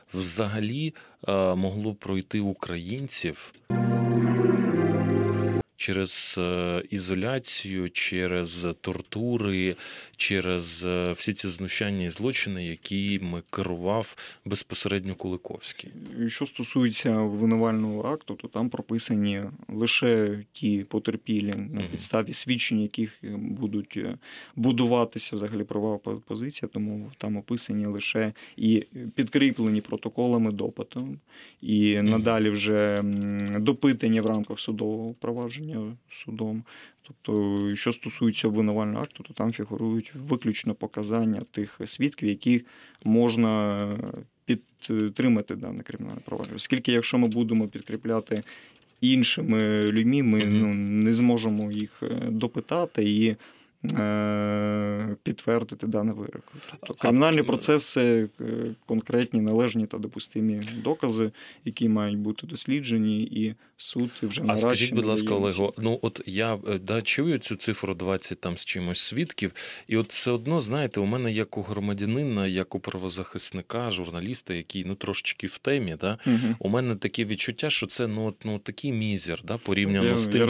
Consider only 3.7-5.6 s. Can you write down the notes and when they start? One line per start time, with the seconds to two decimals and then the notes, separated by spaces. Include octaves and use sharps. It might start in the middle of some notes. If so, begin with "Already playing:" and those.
Already playing: B2 G3 A#3 F4
4.09 E4 F#4
4.63 G#2 E3 G#3 C4 F4 G4
5.17 F4 G4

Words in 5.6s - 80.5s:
Через е, ізоляцію, через тортури, через е, всі ці знущання і злочини, якими керував безпосередньо Куликовський. Що стосується винувального акту, то там прописані лише ті потерпілі на підставі свідчень, яких будуть е, будуватися взагалі правова позиція, тому там описані лише і підкріплені протоколами допиту, і надалі вже допитання в рамках судового провадження рішення судом. Тобто, що стосується обвинувального акту, то там фігурують виключно показання тих свідків, які можна підтримати дане кримінальне провадження. Оскільки, якщо ми будемо підкріпляти іншими людьми, ми ну, не зможемо їх е, допитати і підтвердити даний вирок. Тобто кримінальний процес це е, конкретні належні та допустимі докази, які мають бути досліджені, і суд вже А скажіть, будь ласка, Олего, ну от я е, да, чую цю цифру 20 там з чимось свідків, і от все одно, знаєте, у мене як у громадянина, як у правозахисника, журналіста, який ну трошечки в темі, да, угу. у мене таке відчуття, що це ну, ну такий мізер, да, порівняно я, з тим,